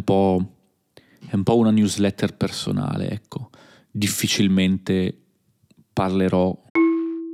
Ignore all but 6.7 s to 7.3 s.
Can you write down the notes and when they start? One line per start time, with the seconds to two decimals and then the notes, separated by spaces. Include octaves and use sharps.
6.75 E4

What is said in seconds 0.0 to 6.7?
po', è un po una newsletter personale, ecco. Difficilmente parlerò